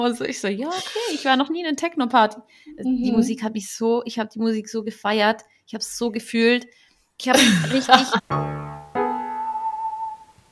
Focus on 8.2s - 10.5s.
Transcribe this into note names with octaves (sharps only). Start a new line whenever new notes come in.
D2 C#6 D#6
B3 G#4 A4 A5